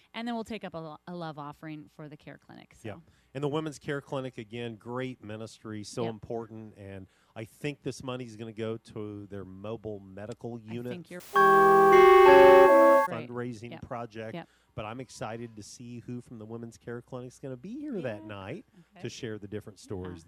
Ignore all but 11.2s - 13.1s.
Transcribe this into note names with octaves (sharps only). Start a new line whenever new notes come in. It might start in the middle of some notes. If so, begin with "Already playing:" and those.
E3 G#3 G4 C#6 G6 G#6
F#4 C#6 C7
C#4 C#5 A5 G#6
C4 E4 C#5